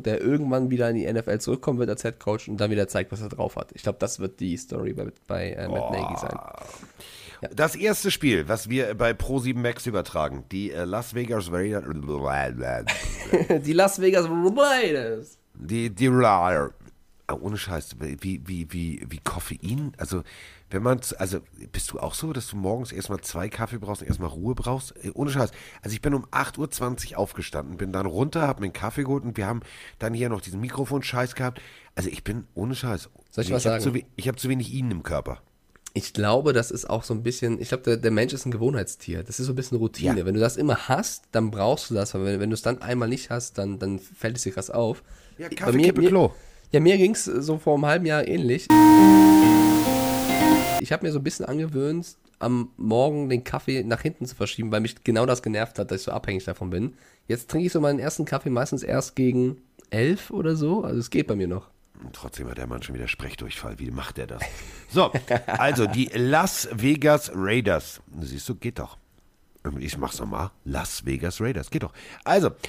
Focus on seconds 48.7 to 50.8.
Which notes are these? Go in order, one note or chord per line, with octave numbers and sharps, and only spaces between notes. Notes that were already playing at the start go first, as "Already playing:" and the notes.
Already playing: A#2 D#4
G3
A#2
C4
C3 F4
D#4
F4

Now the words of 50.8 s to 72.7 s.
Ich habe mir so ein bisschen angewöhnt, am Morgen den Kaffee nach hinten zu verschieben, weil mich genau das genervt hat, dass ich so abhängig davon bin. Jetzt trinke ich so meinen ersten Kaffee meistens erst gegen elf oder so. Also es geht bei mir noch. Und Trotzdem hat der Mann schon wieder Sprechdurchfall. Wie macht er das? So, also die Las Vegas Raiders. Siehst du, geht doch. Ich mach's nochmal. Las Vegas Raiders, geht doch. Also,